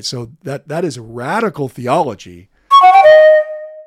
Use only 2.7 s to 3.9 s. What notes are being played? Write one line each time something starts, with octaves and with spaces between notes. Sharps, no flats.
C#6
F#5
G5
D#5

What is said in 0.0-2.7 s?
So that that is radical theology.